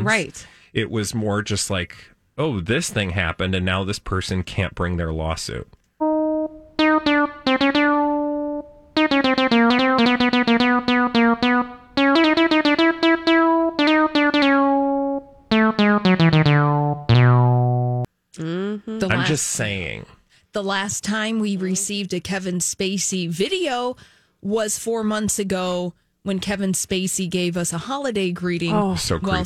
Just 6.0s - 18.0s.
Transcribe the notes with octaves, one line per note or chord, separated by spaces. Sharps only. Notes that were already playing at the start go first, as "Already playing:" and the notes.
Already playing: D#4
D#4
D4
C4
C#4
D4
D#4
C#4
C4
C4
A#3
B3
C4
A#3
B3
B3
B3
A#3
B3
B3
A#3
B3
C#4
E4
D#4
E4
D#4
D4
E4
E4
E4
D4
D#4
D4
D4
C#4
A3
G#3
F#3
E3
D#3
D3
A#2
B2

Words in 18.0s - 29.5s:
Mm-hmm. The I'm last- just saying. The last time we received a Kevin Spacey video was four months ago when Kevin Spacey gave us a holiday greeting Oh, So while